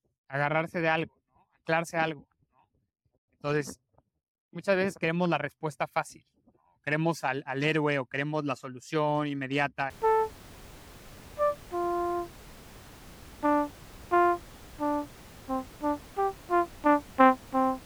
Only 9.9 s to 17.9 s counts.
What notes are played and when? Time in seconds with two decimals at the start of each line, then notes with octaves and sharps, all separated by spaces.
10.03 A4
11.39 D5
11.73 F4
13.43 D4
14.12 F4
14.80 D4
15.49 C4
15.83 D4
16.18 G4
16.51 F4
16.85 D4
17.19 C4
17.54 C4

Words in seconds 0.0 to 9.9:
agarrarse de algo, ¿no? Anclarse algo, ¿no? Entonces, muchas veces queremos la respuesta fácil, queremos al, al héroe o queremos la solución inmediata.